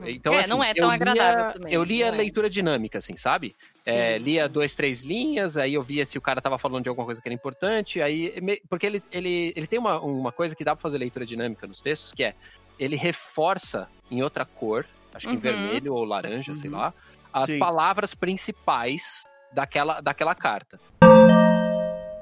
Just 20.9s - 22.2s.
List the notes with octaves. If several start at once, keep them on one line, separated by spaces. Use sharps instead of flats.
F3 A3 C5 A#5 D6 G6
D#5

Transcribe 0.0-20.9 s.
Então, É, assim, não é eu tão lia- agradável também, Eu lia é. leitura dinâmica, assim, sabe? É, lia duas, três linhas, aí eu via se o cara tava falando de alguma coisa que era importante, aí. Porque ele, ele, ele tem uma, uma coisa que dá pra fazer leitura dinâmica nos textos, que é ele reforça em outra cor, acho que em Uhum. vermelho ou laranja, sei Uhum. lá, as Sim. palavras principais daquela, daquela carta.